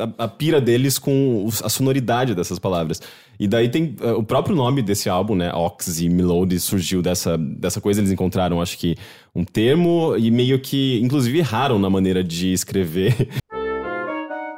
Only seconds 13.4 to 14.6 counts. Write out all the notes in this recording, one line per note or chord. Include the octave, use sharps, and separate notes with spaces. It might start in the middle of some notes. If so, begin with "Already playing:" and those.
C2 A4
G#2 B2 F4
D#4 C#5
D4 D#4 F#5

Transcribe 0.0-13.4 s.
a- a pira deles com a sonoridade dessas palavras. E daí tem eh, o próprio nome desse álbum, né? Ox e Melody surgiu dessa, dessa coisa. Eles encontraram, acho que, um termo e meio que, inclusive, erraram na maneira de escrever.